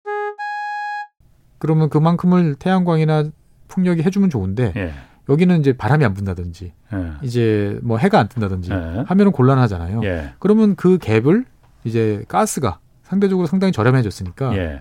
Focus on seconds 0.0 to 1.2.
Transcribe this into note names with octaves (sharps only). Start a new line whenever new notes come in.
G#4
G#5